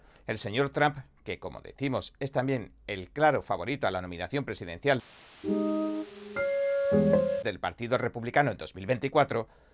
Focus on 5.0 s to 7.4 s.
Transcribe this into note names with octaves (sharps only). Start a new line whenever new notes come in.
G#3 D#4 G4
C#5 F6 C7
E2 G3 G#3
C5